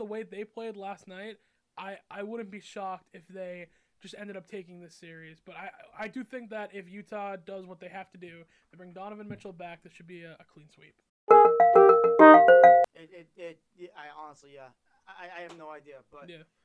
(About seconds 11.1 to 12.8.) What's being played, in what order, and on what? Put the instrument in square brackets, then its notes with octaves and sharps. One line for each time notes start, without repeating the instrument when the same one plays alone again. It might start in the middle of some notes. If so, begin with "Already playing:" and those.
[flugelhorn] G#4 [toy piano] A#4
[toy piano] A#4
F5
[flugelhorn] G4 [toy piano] A#4
[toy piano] A#4
A#4
[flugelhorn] D#4 [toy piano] G4
[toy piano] F5
C5
F5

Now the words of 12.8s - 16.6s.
It, it, it, I honestly, yeah. I, I have no idea, but Yeah.